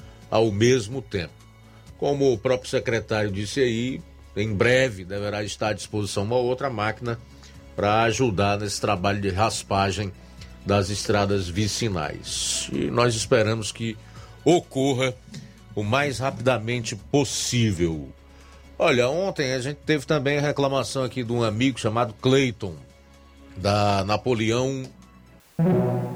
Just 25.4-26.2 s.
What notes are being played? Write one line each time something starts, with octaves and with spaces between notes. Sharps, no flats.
E3
F#3
B2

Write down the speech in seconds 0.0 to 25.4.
ao mesmo tempo. Como o próprio secretário disse aí, em breve deverá estar à disposição uma outra máquina para ajudar nesse trabalho de raspagem das estradas vicinais. E nós esperamos que ocorra o mais rapidamente possível. Olha, ontem a gente teve também a reclamação aqui de um amigo chamado Clayton da Napoleão